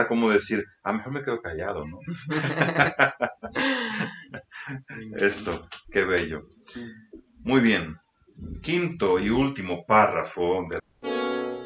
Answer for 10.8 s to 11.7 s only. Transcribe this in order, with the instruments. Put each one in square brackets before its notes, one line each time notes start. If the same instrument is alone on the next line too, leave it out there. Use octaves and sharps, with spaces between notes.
[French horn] B2 [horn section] A#3 C#4 [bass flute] A4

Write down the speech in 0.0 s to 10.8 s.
era como decir, ah, mejor me quedo callado, ¿no? Eso, qué bello. Muy bien. Quinto y último párrafo de